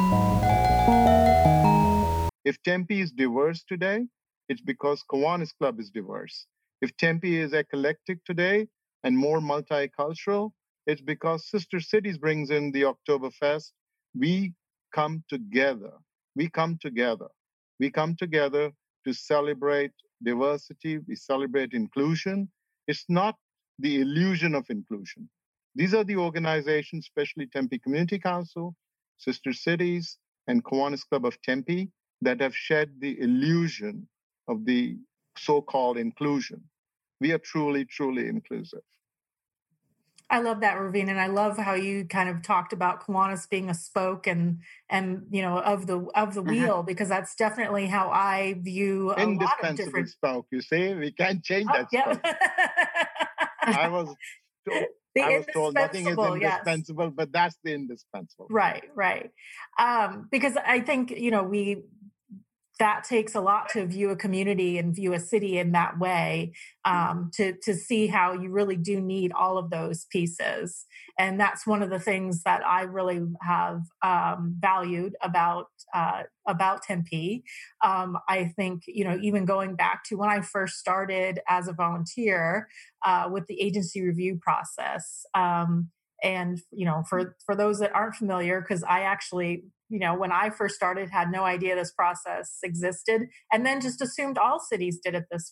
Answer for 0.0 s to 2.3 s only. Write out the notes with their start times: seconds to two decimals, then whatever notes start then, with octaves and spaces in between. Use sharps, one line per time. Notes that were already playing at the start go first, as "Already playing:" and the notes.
Already playing: F#3 B5
0.12 G#2
0.31 A#1
0.43 F#5
0.50 A#1 G#5
0.65 A#1 F#5
0.79 G#5
0.88 A#3 F#5
1.07 E2 E5
1.26 E2 F#5
1.45 D#3 G#5
1.64 G#3 A#5
1.83 E2
2.02 E2